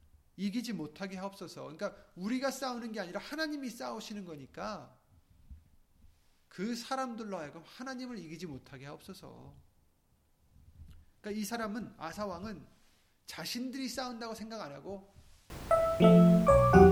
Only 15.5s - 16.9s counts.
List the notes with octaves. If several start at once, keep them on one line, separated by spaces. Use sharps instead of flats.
E5
F3 A3 E5
B1 C#5 D6
E2 F#3 G4 F#5